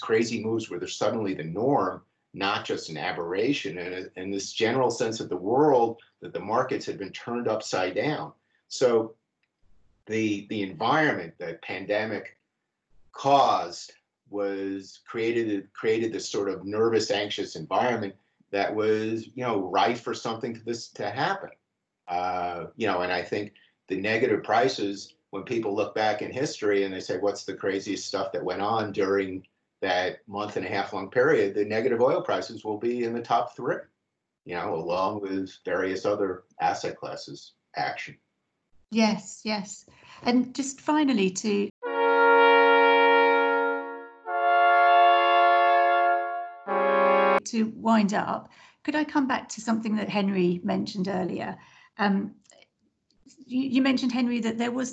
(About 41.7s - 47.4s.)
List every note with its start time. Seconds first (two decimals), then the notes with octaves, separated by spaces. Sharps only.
41.84 C#4 F4 A#4
44.26 F4 A4 C#5 F5
46.68 G3 C4 F4 G#4 C#5